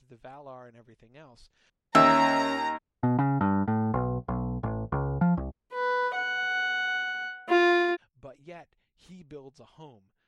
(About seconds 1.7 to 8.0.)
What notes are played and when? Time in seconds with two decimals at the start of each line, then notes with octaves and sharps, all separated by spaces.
1.95 D#2 C#4 E5 A#5
3.03 B2
3.19 C#3
3.41 G2
3.68 A2
3.94 B1
4.28 B1
4.63 A1
4.92 C#2
5.21 F3
5.37 C2
5.73 B4
6.16 F#5
7.49 F4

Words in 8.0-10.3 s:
but yet he builds a home